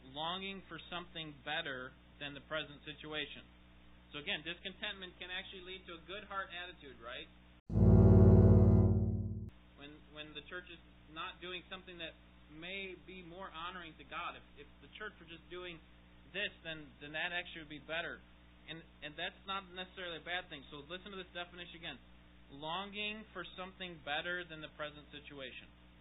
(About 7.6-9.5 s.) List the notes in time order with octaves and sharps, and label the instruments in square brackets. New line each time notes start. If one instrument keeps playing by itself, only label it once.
[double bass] A1 F#2